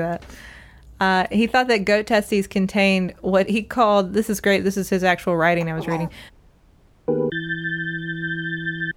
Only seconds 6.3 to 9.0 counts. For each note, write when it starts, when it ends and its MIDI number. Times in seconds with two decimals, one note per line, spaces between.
7.08 7.29 51
7.08 7.29 58
7.08 7.29 59
7.08 7.29 67
7.08 7.29 68
7.08 7.29 71
7.32 8.91 52
7.32 8.91 91
7.32 8.91 93